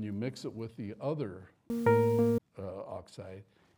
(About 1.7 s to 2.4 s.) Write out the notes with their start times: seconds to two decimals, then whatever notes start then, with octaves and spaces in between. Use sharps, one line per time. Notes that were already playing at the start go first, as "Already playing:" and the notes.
Already playing: A#3
1.86 A2 A#4
2.19 A#3